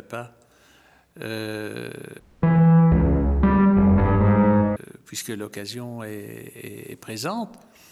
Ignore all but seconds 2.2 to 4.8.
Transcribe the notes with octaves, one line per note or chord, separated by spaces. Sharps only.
E3
C#2
G3
F1
G2
G#2